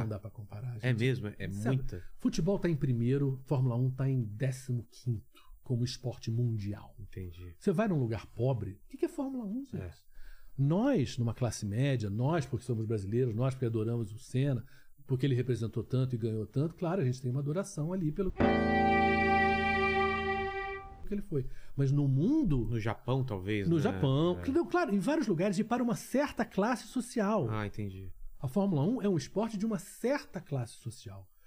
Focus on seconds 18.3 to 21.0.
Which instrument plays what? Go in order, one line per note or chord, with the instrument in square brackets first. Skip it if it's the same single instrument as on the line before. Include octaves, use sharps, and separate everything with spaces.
[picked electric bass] E2 A2 [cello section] G4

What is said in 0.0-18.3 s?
Não dá pra comparar. É gente. mesmo? É, é Sabe, muita? Futebol tá em primeiro, Fórmula 1 tá em 15 como esporte mundial. Entendi. Você vai num lugar pobre, o que que é Fórmula 1, gente? É. Nós, numa classe média, nós, porque somos brasileiros, nós, porque adoramos o Senna, porque ele representou tanto e ganhou tanto, claro, a gente tem uma adoração ali pelo